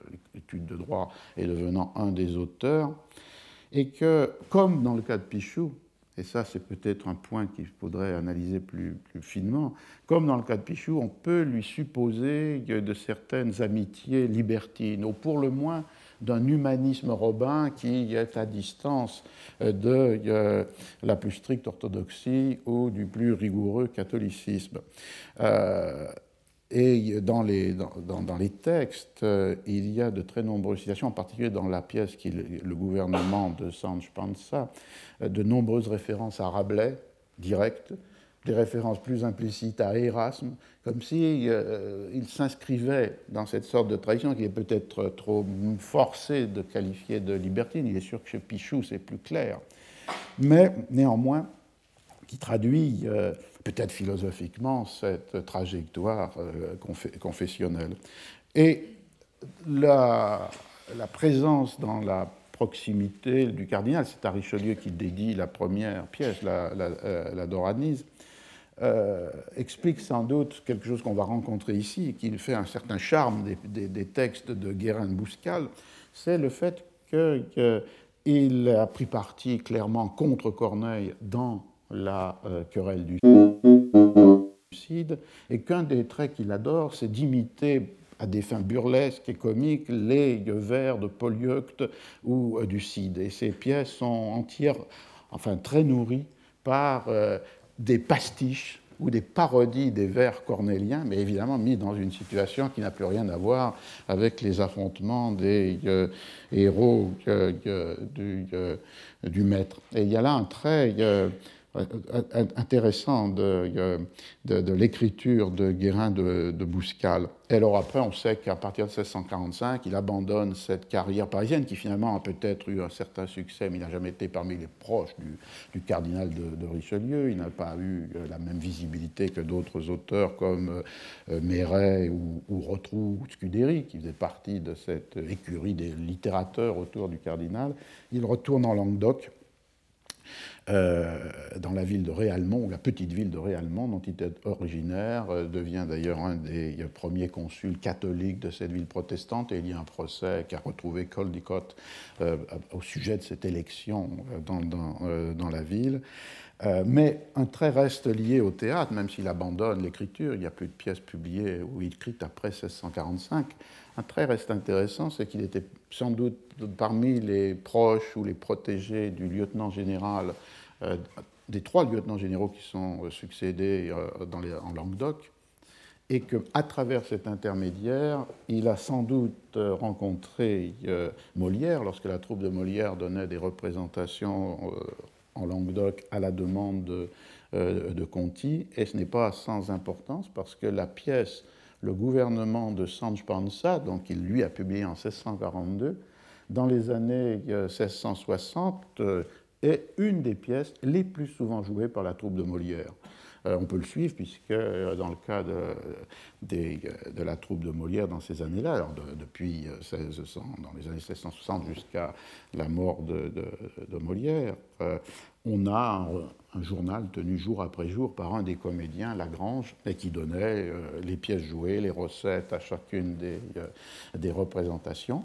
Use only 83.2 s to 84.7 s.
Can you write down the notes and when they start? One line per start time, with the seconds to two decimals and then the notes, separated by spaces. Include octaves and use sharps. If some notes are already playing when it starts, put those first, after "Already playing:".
83.23 B2
83.34 G#2
83.64 B2
83.94 G#2
84.15 G#2
84.23 G2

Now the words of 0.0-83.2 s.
étude de droit, et devenant un des auteurs, et que, comme dans le cas de Pichou, et ça c'est peut-être un point qu'il faudrait analyser plus, finement, comme dans le cas de Pichou, on peut lui supposer de certaines amitiés libertines, ou pour le moins d'un humanisme robin qui est à distance de euh, la plus stricte orthodoxie ou du plus rigoureux catholicisme. Euh, et dans les, dans, les textes, euh, il y a de très nombreuses citations, en particulier dans la pièce qui le gouvernement de Sanche Panza, euh, de nombreuses références à Rabelais, directes, des références plus implicites à Erasme, comme s'il euh, s'inscrivait dans cette sorte de tradition qui est peut-être trop forcée de qualifier de libertine. Il est sûr que chez Pichou, c'est plus clair. Mais néanmoins, qui traduit peut-être philosophiquement, cette trajectoire euh, confessionnelle. Et la, présence dans la proximité du cardinal, c'est à Richelieu qui dédie la première pièce, la, la, euh, Doranise, euh, explique sans doute quelque chose qu'on va rencontrer ici, qui fait un certain charme des, textes de Guérin de Bouscal, c'est le fait qu'il a pris parti clairement contre Corneille dans la euh, querelle du